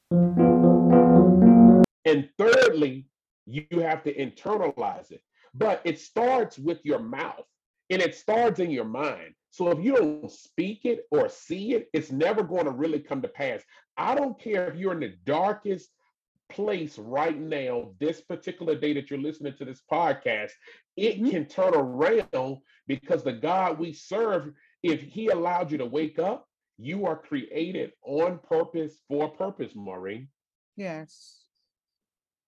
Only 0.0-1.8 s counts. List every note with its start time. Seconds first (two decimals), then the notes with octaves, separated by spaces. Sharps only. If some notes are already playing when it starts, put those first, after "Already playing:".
0.11 F3
0.37 B3 F4
0.63 F3
0.90 B3 F4
1.16 F#3
1.42 A#3 F4
1.68 F#3